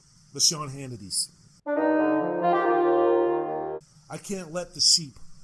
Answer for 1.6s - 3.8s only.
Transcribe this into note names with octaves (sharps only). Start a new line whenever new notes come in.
D4
G2 D#4
D3
F3
D#3 F4
G4
D#3 F4
D#2
D#3
D#3
D#2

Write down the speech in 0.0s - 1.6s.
the Sean Hannitys,